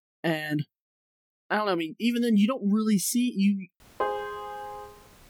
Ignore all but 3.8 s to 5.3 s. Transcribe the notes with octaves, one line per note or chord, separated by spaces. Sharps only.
G#4 C5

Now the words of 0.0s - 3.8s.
And I don't know. I mean, even then, you don't really see you.